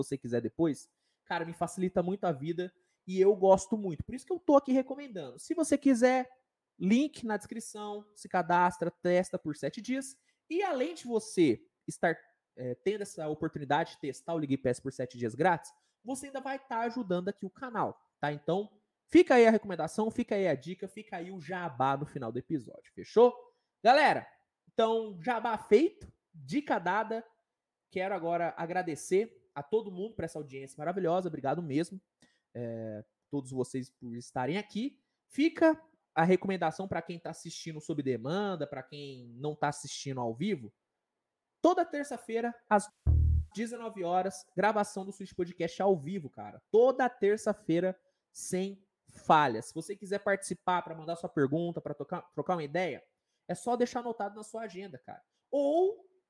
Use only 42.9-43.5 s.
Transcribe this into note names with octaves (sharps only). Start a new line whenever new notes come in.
D#1